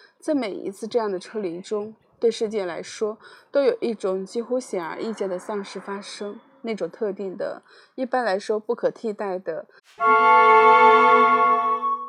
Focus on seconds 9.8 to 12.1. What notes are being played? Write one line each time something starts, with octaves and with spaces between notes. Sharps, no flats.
B3 A4 F5 C#6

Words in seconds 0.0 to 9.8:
在每一次这样的撤离中，对世界来说都有一种几乎显而易见的丧失发生。那种特定的、一般来说不可替代的